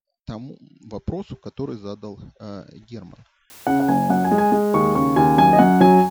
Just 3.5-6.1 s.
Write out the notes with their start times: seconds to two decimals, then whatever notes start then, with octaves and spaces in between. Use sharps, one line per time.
3.67 C#3 F#5
3.80 F#5
3.88 F#1 G#5
4.10 F#2 F#5
4.25 G#5
4.31 G#3
4.38 G#5
4.52 G#3
4.74 D#2 C#6
4.95 C#3 C#6
5.16 D#2 G#5
5.38 F#2 G#5
5.53 D#5
5.59 F#2 F#5
5.80 F#3 G#5